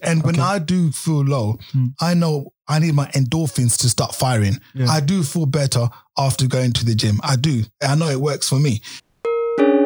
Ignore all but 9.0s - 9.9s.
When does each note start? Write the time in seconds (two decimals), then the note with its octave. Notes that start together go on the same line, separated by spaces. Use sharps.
9.25 A#4
9.58 C#4 D4 G#4 C#5